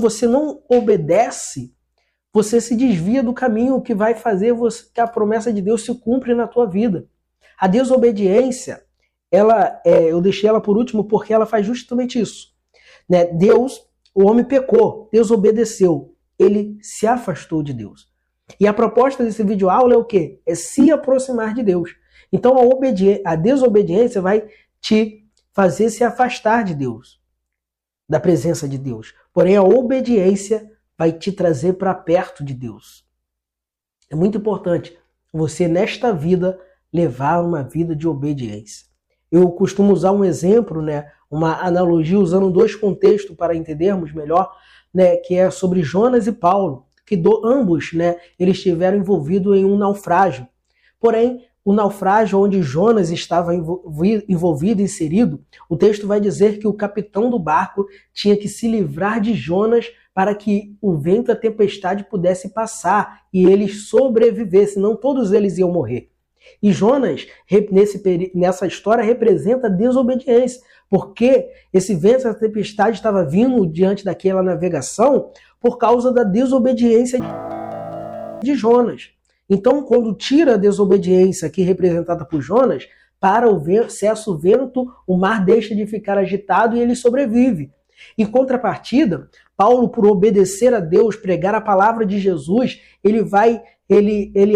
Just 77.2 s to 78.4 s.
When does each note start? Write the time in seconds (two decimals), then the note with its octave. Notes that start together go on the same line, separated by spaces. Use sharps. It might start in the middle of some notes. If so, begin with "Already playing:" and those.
Already playing: A1 A2 E3
77.30 E5 F#5
77.51 F5 G5
77.72 D5 E5
77.92 D#5 F5
78.13 D5 E5